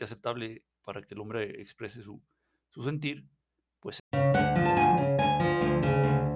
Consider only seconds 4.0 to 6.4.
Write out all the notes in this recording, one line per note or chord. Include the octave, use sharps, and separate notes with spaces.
C#3
D2 F#5
F3
A5
D2 G#5
C#3
D2 G#5
F3
D2
C#3
D2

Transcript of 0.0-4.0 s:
aceptable para que el hombre exprese su, su sentir, pues